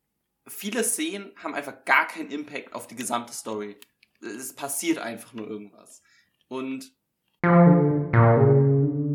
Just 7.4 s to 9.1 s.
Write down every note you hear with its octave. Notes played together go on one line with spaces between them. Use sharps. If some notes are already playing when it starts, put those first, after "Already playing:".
F3
D3
A#2
C#3
D3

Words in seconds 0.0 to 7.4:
viele Szenen haben einfach gar keinen Impact auf die gesamte Story. Es passiert einfach nur irgendwas. Und